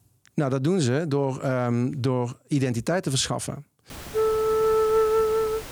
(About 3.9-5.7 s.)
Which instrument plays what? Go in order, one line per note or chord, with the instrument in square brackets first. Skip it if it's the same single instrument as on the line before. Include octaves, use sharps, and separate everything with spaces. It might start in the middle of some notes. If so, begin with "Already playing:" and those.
[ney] A4